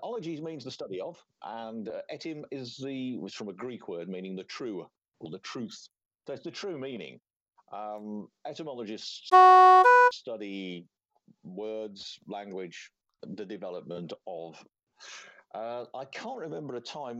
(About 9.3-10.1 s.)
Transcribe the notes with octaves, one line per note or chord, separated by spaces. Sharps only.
F#4
B4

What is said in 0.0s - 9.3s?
ologies means the study of, and uh, etym is the was from a Greek word meaning the true or the truth. So it's the true meaning. Um, etymologists